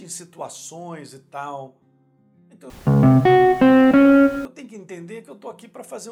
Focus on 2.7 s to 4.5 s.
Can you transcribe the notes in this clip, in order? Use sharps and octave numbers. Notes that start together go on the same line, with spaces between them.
C#2
C3
F#4
C4
C#4